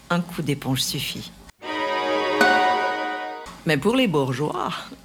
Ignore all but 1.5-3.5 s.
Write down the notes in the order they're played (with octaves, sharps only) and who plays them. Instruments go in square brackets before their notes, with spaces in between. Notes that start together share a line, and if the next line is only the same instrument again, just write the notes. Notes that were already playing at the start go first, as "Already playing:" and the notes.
[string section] D#4 A#4 B5 [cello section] F#4 G#4 C#5
[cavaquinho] F#5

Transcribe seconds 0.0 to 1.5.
Un coup d'éponge suffit.